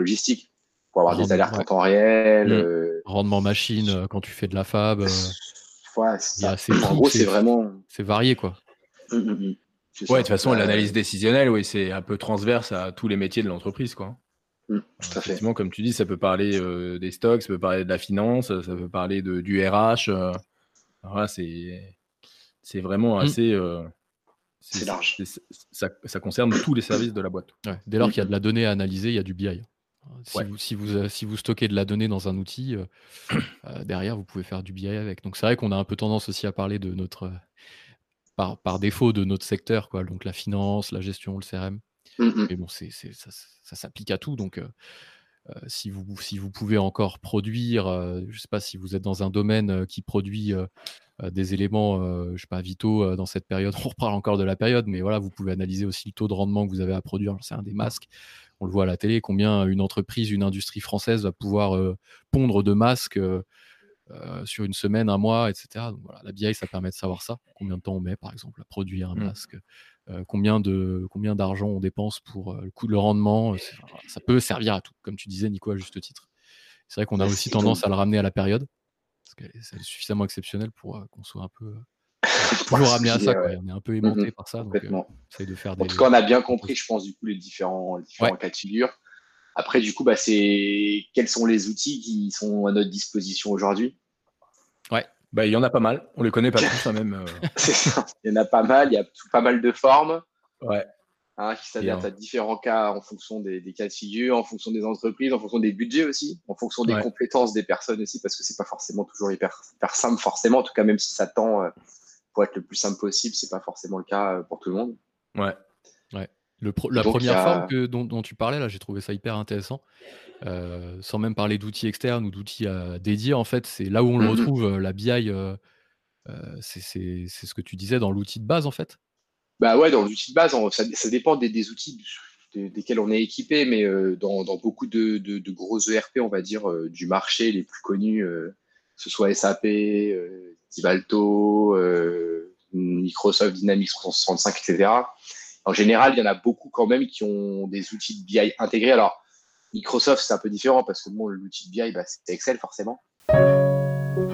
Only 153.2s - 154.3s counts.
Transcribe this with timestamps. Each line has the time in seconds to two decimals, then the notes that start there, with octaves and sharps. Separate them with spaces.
153.29 D#5
153.33 C#3 F#3 C#5
154.17 F#3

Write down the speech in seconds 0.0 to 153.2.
logistique pour avoir des alertes en temps réel. Mm. Euh, Rendement machine euh, quand tu fais de la fab. Euh, en gros, c'est vraiment. C'est varié, quoi. Mm, mm, ouais, de toute façon, l'analyse décisionnelle, oui, c'est un peu transverse à tous les métiers de l'entreprise, quoi. Effectivement, comme tu dis, ça peut parler des stocks, ça peut parler de la finance, ça peut parler de, du RH. voilà, c'est c'est vraiment assez. c'est large. Ça, ça, concerne tous les services de la boîte. dès lors qu'il y a de la donnée à analyser, il y a du BI. Si, vous, si, vous, euh, si, vous, stockez de la donnée dans un outil, euh, euh, derrière, vous pouvez faire du BI avec. Donc c'est vrai qu'on a un peu tendance aussi à parler de notre, par, par, défaut de notre secteur, quoi. donc la finance, la gestion, le CRM. Mm-hmm. Mais bon, ça, ça s'applique à tout. Donc si, vous, si vous pouvez encore produire, je ne sais pas si vous êtes dans un domaine qui produit des éléments, je sais pas, vitaux dans cette période, on reparle encore de la période, mais voilà, vous pouvez analyser aussi le taux de rendement que vous avez à produire. C'est un des masques on le voit à la télé, combien une entreprise, une industrie française va pouvoir euh, pondre de masques euh, euh, sur une semaine, un mois, etc. Donc voilà, la BI, ça permet de savoir ça. Combien de temps on met, par exemple, à produire un mm. masque combien de combien d'argent on dépense pour le coût de le rendement ça peut servir à tout comme tu disais Nico à juste titre c'est vrai qu'on a aussi tendance à le ramener à la période parce que c'est suffisamment exceptionnel pour qu'on soit un peu toujours ramener à ça. On est un peu aimanté mhm. par ça. Donc, euh, de faire En tout cas, on a bien compris, je pense, du coup, les différents, différents cas de figure. Après, du coup, bah, c'est quels sont les outils qui sont à notre disposition aujourd'hui? Ouais, bah, il y en a pas mal. On les connaît pas tous, hein, même. Euh. Il y en a pas mal. Il y a pas mal de formes. Ouais. Hein, qui s'adaptent à différents cas en fonction des, cas de figure, en fonction des entreprises, en fonction des budgets aussi, en fonction des compétences des personnes aussi, parce que c'est pas forcément toujours hyper, hyper, simple, forcément, en tout cas, même si ça tend euh, pour être le plus simple possible, c'est pas forcément le cas euh, pour tout le monde. Ouais. Ouais. Le la première forme que, dont, tu parlais, là, j'ai trouvé ça hyper intéressant. Euh, sans même parler d'outils externes ou d'outils euh, dédiés, en fait, c'est là où on le mhm. retrouve, la BI, c'est ce que tu disais dans l'outil de base, en fait? Bah ouais, dans l'outil de base, ça, dépend des, outils desquels on est équipé, mais dans, beaucoup de, de, gros ERP, on va dire, du marché les plus connus, que ce soit SAP, Tibalto, euh, Microsoft Dynamics 365, etc. En général, il y en a beaucoup quand même qui ont des outils de BI intégrés. Alors, Microsoft, c'est un peu différent parce que bon, l'outil de BI, bah, c'est Excel forcément,